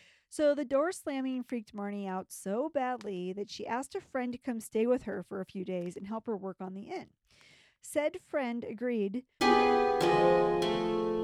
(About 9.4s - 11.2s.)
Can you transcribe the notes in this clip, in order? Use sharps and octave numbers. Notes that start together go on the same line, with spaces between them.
B3 G4 G#4 B4
F3 G#3 D#5
A3